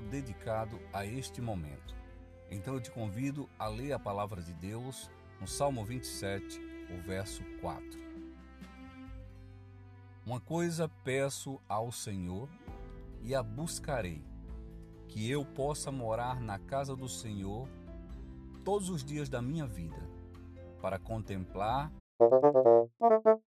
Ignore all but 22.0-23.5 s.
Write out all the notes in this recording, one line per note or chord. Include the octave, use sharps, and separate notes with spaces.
A#2
C3
D3
C3
A#2
A#3
A3
A3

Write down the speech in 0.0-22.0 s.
dedicado a este momento. Então eu te convido a ler a palavra de Deus no Salmo 27, o verso 4. Uma coisa peço ao Senhor e a buscarei, que eu possa morar na casa do Senhor todos os dias da minha vida, para contemplar